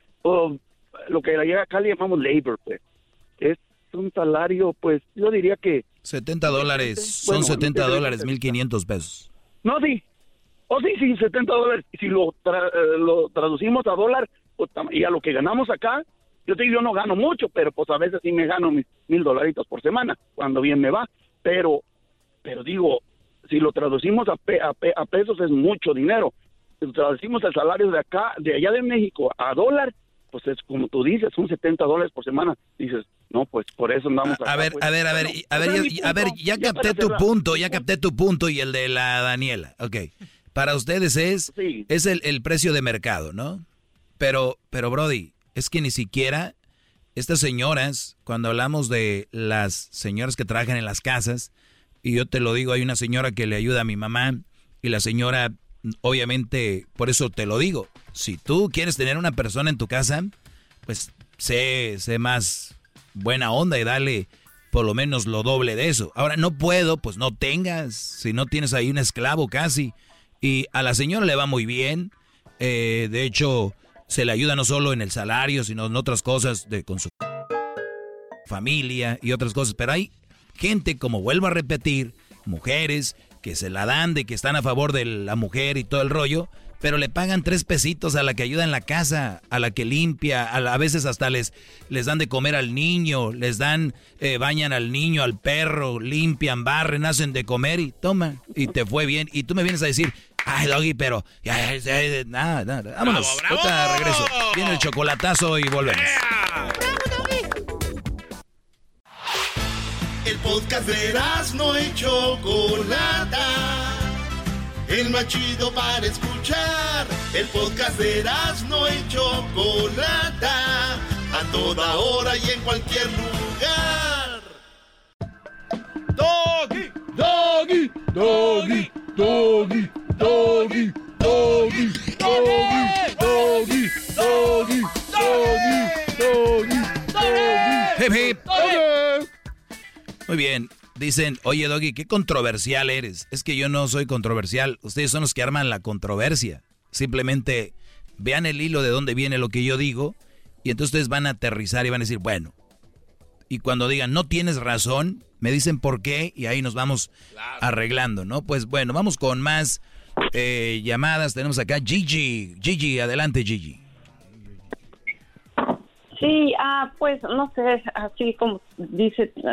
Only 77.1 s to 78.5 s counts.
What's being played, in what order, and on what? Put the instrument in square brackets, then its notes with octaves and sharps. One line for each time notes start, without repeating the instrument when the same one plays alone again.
[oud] C#3 A#3 E5 [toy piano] D#6
[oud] D4 [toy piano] A#4 D5 G#5
[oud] G#4 [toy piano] C5 D5
[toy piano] E5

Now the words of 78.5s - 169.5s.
familia y otras cosas. Pero hay gente, como vuelvo a repetir, mujeres que se la dan de que están a favor de la mujer y todo el rollo, pero le pagan tres pesitos a la que ayuda en la casa, a la que limpia, a, veces hasta les, les dan de comer al niño, les dan, eh, bañan al niño, al perro, limpian, barren, hacen de comer y toma, y te fue bien. Y tú me vienes a decir, Ay, Doggy, pero ya, ya, nada, nada. Vámonos. Bravo, bravo. regreso. Viene el chocolatazo y volvemos. El podcast de no y Chocolata. El machido para escuchar. El podcast de no y Chocolata. A toda hora y en cualquier lugar. Doggy, Doggy, Doggy, Doggy. Doggy, doggy, doggy, doggy, doggy, doggy, doggy, doggy. Muy bien. Dicen, oye Doggy, qué controversial eres. Es que yo no soy controversial. Ustedes son los que arman la controversia. Simplemente vean el hilo de dónde viene lo que yo digo y entonces ustedes van a aterrizar y van a decir, bueno. Y cuando digan, no tienes razón, me dicen por qué y ahí nos vamos arreglando, ¿no? Pues bueno, vamos con más eh, llamadas. Tenemos acá Gigi. Gigi, adelante Gigi. Sí, ah, pues no sé, así como dice,